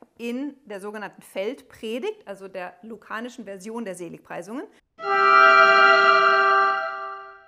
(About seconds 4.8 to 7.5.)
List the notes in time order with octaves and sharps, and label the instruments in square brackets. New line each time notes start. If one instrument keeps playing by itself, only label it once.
[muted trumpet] G4 [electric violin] E5 F6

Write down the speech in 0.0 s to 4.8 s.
in der sogenannten Feldpredigt, also der lukanischen Version der Seligpreisungen.